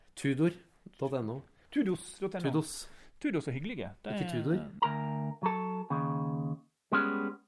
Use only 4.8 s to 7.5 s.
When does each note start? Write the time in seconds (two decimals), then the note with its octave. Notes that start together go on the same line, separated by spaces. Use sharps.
4.82 D2 A#4 A#5
5.43 F#3 A4
5.90 D#2 C#3
6.92 G3 G#3 B3 C#4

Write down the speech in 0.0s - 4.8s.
Tudor.no. Tudos.no. Tudos. Tudos er hyggelige. Det Ikke Tudor?